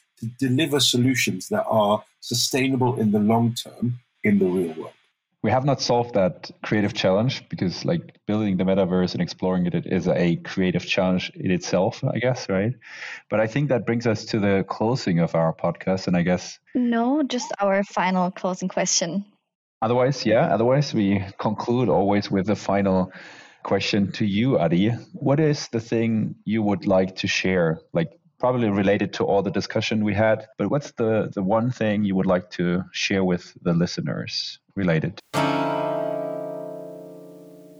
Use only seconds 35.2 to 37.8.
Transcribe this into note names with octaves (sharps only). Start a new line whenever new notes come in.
D3 F3 C#4 D#4 E4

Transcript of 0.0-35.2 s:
to deliver solutions that are sustainable in the long term in the real world. We have not solved that creative challenge because, like, building the metaverse and exploring it, it is a creative challenge in itself, I guess, right? But I think that brings us to the closing of our podcast. And I guess. No, just our final closing question. Otherwise, yeah, otherwise, we conclude always with the final question to you, Adi. What is the thing you would like to share? Like, probably related to all the discussion we had. But what's the, the one thing you would like to share with the listeners related